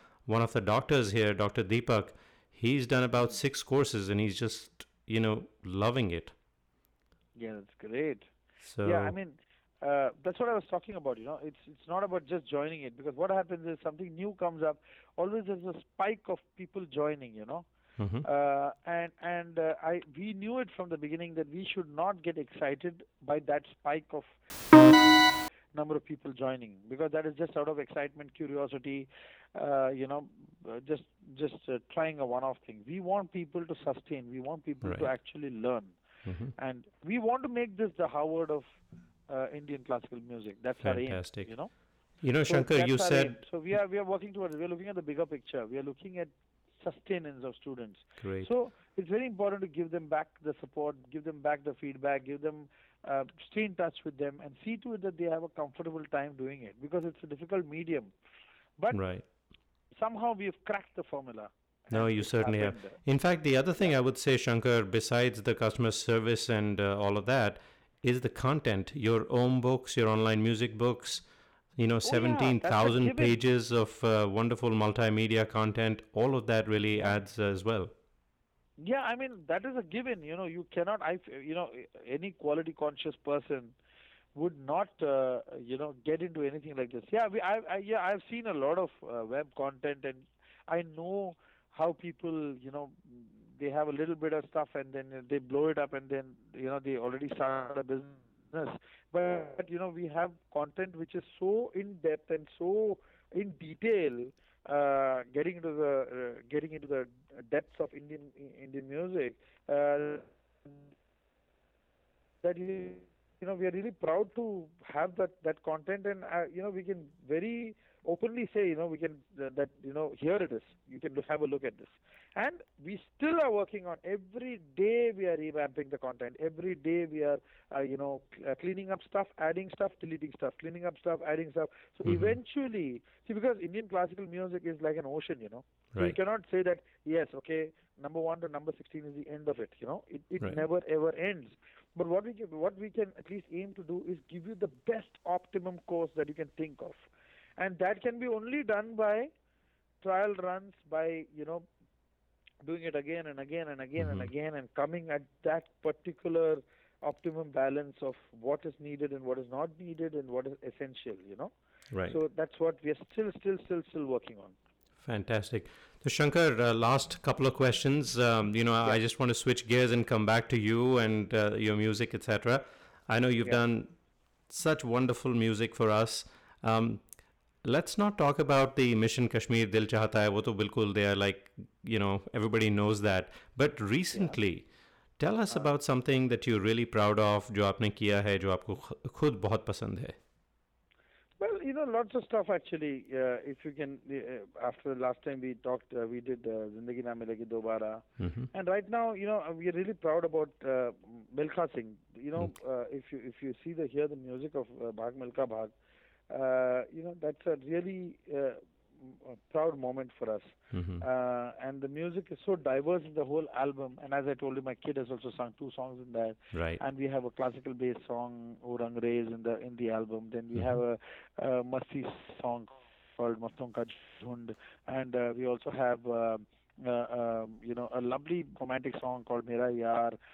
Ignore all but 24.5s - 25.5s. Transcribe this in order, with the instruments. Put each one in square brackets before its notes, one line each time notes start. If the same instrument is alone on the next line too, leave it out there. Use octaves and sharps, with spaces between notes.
[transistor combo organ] C3 [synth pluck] D#4
[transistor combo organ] F#5 B5